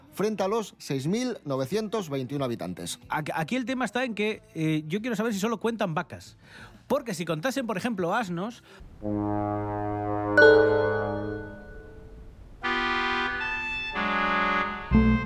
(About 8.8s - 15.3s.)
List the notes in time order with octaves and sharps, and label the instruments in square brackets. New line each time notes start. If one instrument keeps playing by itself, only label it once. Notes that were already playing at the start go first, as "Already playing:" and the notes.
[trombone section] G#2
[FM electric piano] A4 D5 [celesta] F#6
[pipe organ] B3 F4 G4
A5
F#3 G#3 D4
[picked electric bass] B1 A3 [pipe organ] C5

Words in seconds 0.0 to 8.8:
frente a los 6.921 habitantes. Aquí el tema está en que eh, yo quiero saber si solo cuentan vacas. Porque si contasen, por ejemplo, asnos,